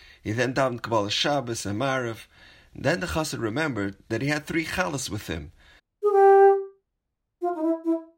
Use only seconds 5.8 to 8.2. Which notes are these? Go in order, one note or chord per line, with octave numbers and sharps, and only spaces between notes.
G#4
G4
F4
D#4
E4
E4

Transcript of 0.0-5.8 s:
He then davened Kabbalah Shabbos and Mariv. Then the chassid remembered that he had three challahs with him.